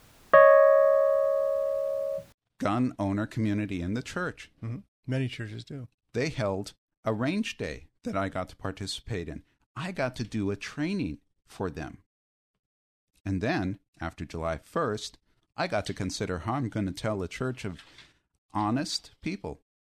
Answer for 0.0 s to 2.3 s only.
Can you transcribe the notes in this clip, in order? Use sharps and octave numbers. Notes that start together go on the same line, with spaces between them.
C#5 D#5